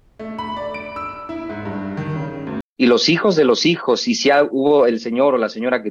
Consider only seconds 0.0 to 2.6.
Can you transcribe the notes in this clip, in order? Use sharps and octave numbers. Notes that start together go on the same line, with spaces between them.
A3
B5
D5
D7
E6
E4
G#2
G2
D#3
C#3
D2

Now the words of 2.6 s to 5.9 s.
y los hijos de los hijos, y si hubo el señor o la señora que